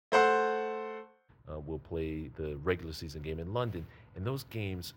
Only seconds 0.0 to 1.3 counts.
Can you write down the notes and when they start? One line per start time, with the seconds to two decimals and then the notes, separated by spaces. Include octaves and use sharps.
0.12 A3 C5 F#5 C6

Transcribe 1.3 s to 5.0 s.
uh, we'll play the regular season game in London. And those games